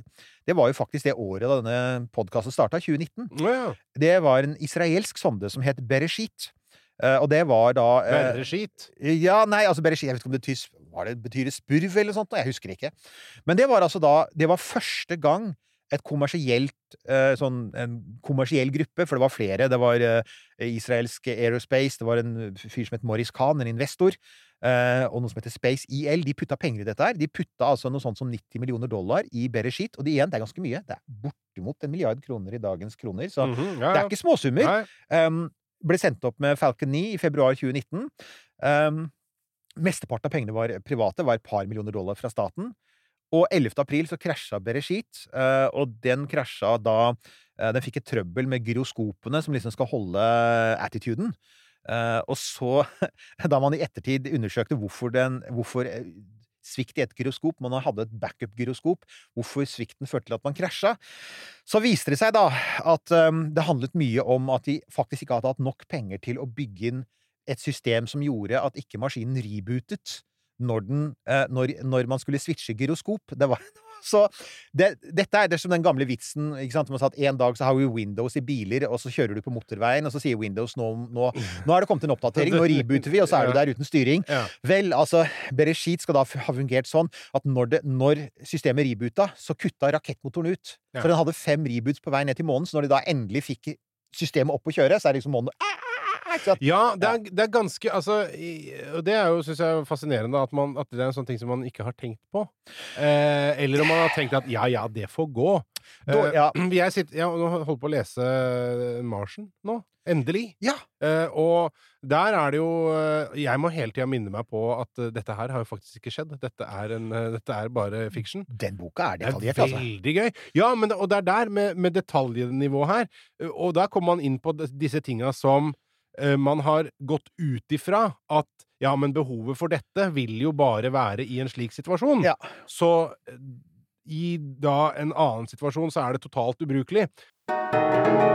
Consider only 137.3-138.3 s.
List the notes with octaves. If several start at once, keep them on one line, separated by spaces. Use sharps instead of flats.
D#4 F#4
D#3 F#4 A4 D#5
C3 F#3
E3 A3 G#4
F#4 D5 D#5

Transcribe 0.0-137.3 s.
Det var jo faktisk det året da denne podkasten starta, 2019. Ja. Det var en israelsk sonde som het Bereshit. Eh, og det var da eh, Verreskit. ja, nei, altså Bereshit, jeg vet ikke om det betyr, var det, betyr det spurv eller noe sånt, jeg husker ikke. Men det var altså da, det var første gang et kommersielt, eh, sånn, en kommersiell gruppe, for det var flere, det var eh, israelsk Aerospace, det var en fyr som het Morris Khan, en investor, eh, og noe som heter Space EL, de putta penger i dette her. De putta altså noe sånt som 90 millioner dollar i Bereshit, og det igjen, det er ganske mye. Det er bortimot en milliard kroner i dagens kroner, så Mhm, ja, det er ikke småsummer. Um, ble sendt opp med Falcon 9 i februar 2019. Um, mesteparten av pengene var private, var et par millioner dollar fra staten. Og 11. april så krasja Bereshit, uh, og den krasja da uh, Den fikk et trøbbel med gyroskopene som liksom skal holde attituden. Uh, og så, da man i ettertid undersøkte hvorfor den hvorfor eh, svikt i et gyroskop, man hadde et backup-gyroskop, hvorfor svikten førte til at man krasja, så viste det seg da at um, det handlet mye om at de faktisk ikke hadde hatt nok penger til å bygge inn et system som gjorde at ikke maskinen rebootet når, den, eh, når, når man skulle switche gyroskop. Det var, så det, dette er, det som den gamle vitsen ikke sant? Man sa at en dag så har vi Windows i biler, og så kjører du på motorveien, og så sier Windows nå, nå, nå er det kommet en oppdatering, nå rebooter vi, og så er du der uten styring. Ja. Vel, altså, Bereshit skal da ha fungert sånn at når, det, når systemet reboota, så kutta rakettmotoren ut. Ja. For den hadde fem reboots på vei ned til månen, så når de da endelig fikk systemet opp å kjøre, så er det liksom månen ah, Ja, det er, det er ganske Altså, i- det er jo, syns jeg, er fascinerende at, man, at det er en sånn ting som man ikke har tenkt på. Eh, eller om man har tenkt at ja, ja, det får gå. Da, Eh, ja. Jeg sitter Jeg holder på å lese Marsen nå. Endelig. Ja. Eh, og der er det jo eh, Jeg må hele tida minne meg på at eh, dette her har jo faktisk ikke skjedd. Dette er, en, eh, dette er bare fiction. Den boka er Det er detaljert, altså. veldig gøy. Ja, men, det- og det er der, med, med detaljnivå her, og der kommer man inn på d- disse tinga som man har gått ut ifra at ja, men behovet for dette vil jo bare være i en slik situasjon. Ja. Så eh, i da en annen situasjon så er det totalt ubrukelig.